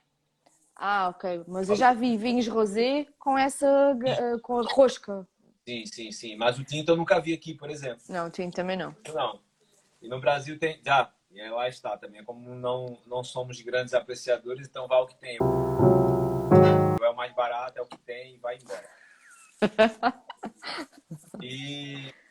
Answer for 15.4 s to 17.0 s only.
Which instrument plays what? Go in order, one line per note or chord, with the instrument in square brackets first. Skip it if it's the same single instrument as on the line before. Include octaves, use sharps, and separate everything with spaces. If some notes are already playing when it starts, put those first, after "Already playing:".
Already playing: [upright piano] C#2 C3 F#3
C#2 C3 F#3
G#2 D#3 F#3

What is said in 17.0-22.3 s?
Ou é o mais barato, é o que tem e vai embora. e